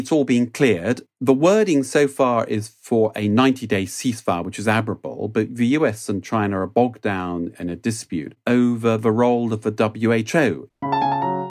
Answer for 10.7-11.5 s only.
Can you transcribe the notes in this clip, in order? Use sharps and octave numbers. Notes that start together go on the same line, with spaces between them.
C#3 B5
A5
C#3 G#5
A5
F#3 A#5